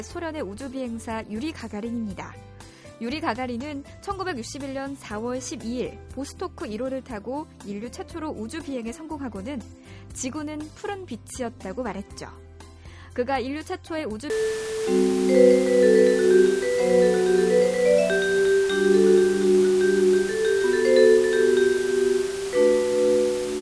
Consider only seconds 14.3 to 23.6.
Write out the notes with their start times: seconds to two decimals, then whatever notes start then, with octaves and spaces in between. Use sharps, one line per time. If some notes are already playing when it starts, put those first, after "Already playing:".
Already playing: A4
14.86 G3 C4 F#4
15.29 C5
15.35 B4
15.51 C5
15.66 B4
15.83 A4
15.95 B4
16.07 A4
16.19 F#4
16.31 G4
16.46 G4
16.62 B4
16.79 F#3 B3 F#4 C5
16.90 B4
17.02 A4
17.14 F#4
17.26 G4
17.38 A4
17.50 B4
17.62 C5
17.74 B4
17.86 D5
17.98 E5
18.10 G4
18.22 G4
18.45 G4
18.69 G3 D4 F#4 G4
18.94 A4
19.07 F#4
19.18 G4
19.41 F#4
19.65 F#4
19.81 G4
19.97 F#4
20.13 G4
20.29 A4
20.45 G4
20.61 B3 F#4 G4
20.73 A4
20.85 C5
20.96 A4
21.24 A4
21.33 G4
21.57 G4
22.53 A3 D4 F#4 B4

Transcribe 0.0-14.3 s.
소련의 우주비행사 유리 가가린입니다. 유리 가가린은 1961년 4월 12일 보스토크 1호를 타고 인류 최초로 우주 비행에 성공하고는 지구는 푸른 빛이었다고 말했죠. 그가 인류 최초의 우주